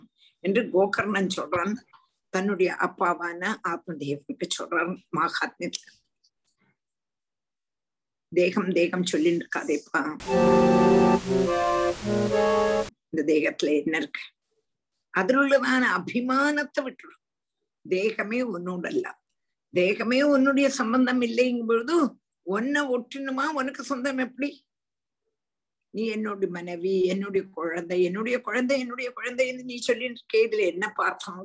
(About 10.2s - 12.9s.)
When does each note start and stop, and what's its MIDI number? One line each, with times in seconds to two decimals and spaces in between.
10.28 11.15 39
10.28 11.15 53
10.28 11.15 54
10.28 11.15 67
10.28 11.15 81
11.24 11.44 48
11.24 11.44 54
11.46 11.89 65
11.46 11.89 72
11.46 11.89 74
12.02 12.27 46
12.02 12.27 56
12.31 12.80 56
12.31 12.80 68
12.31 12.80 69
12.31 12.80 73